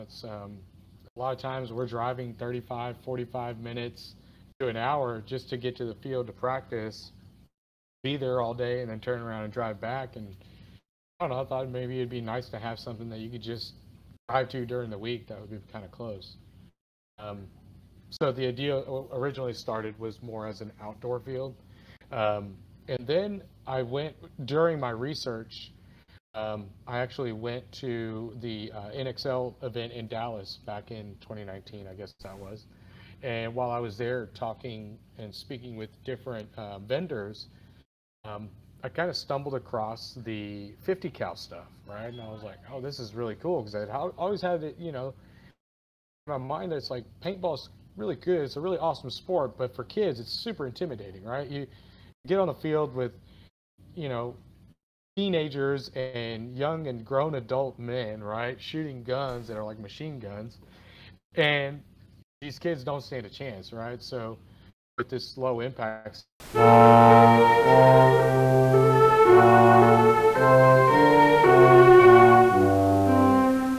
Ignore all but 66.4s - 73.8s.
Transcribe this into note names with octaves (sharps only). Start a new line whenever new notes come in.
A#2 A4
A#4
C3 A#4
C3 G4
A4
A#2 F#4
A4
C3 C5
D3 A#4
C3 F#4
A#2
G2
C4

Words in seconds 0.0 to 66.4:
it's um, a lot of times we're driving 35, 45 minutes to an hour just to get to the field to practice, be there all day, and then turn around and drive back. And I don't know, I thought maybe it'd be nice to have something that you could just drive to during the week that would be kind of close. Um, so the idea originally started was more as an outdoor field. Um, and then I went during my research um, I actually went to the uh, NXL event in Dallas back in 2019, I guess that was. And while I was there talking and speaking with different uh, vendors, um, I kind of stumbled across the 50 cal stuff, right? And I was like, oh, this is really cool because I'd always had it, you know, my mind, it's like paintball's really good. It's a really awesome sport, but for kids, it's super intimidating, right? You get on the field with, you know, teenagers and young and grown adult men, right, shooting guns that are like machine guns, and these kids don't stand a chance, right? So with this low impact